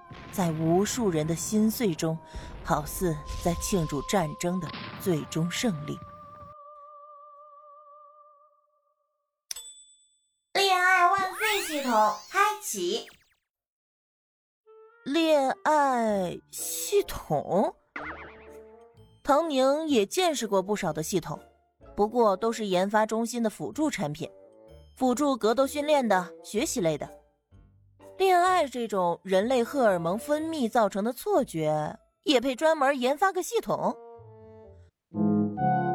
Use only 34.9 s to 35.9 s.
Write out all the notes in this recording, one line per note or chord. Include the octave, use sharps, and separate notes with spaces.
G#2 E3 F3
C#2 F3 F#5